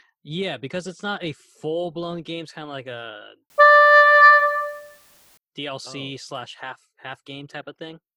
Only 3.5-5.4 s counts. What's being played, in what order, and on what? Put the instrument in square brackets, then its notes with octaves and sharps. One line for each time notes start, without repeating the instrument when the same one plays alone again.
[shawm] D5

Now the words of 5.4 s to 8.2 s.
DLC Oh. slash half half game type of thing.